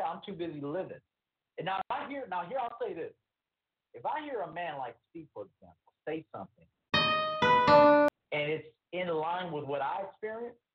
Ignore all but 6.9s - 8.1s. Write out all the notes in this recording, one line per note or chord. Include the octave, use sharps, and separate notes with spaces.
D#5
B4
D4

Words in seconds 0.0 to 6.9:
I'm too busy living. And now I hear now here I'll say this. If I hear a man like Steve, for example, say something